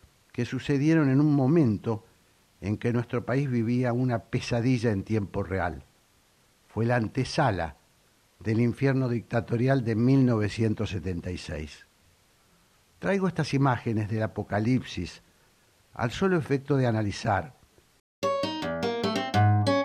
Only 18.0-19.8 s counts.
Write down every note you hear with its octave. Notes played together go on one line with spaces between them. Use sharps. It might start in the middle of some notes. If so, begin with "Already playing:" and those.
C#5
D#4
E2
A#3
A3
C4
G#2
C#4